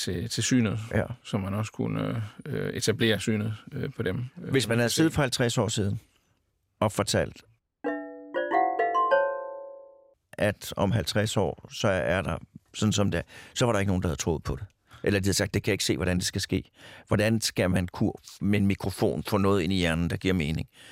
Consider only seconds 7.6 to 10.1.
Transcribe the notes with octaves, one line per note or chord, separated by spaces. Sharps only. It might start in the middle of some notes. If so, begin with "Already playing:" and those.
D4 B4 E5
F4 C5 D5
E4 F4 G4 F5 F#5
A4 B4 D#5 F5
C6
C5 C#5 A5